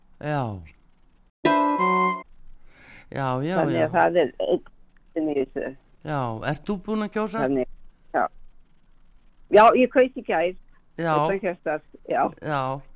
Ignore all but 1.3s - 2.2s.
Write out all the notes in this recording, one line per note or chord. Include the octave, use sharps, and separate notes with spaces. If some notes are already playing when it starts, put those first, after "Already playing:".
D4 B4 C5 E5
F#3 C6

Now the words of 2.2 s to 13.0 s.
já, já, þannig að já. það er einn í þessu já, ert þú búin að kjósa? Þannig, já já, ég kauti gæð já, já, já.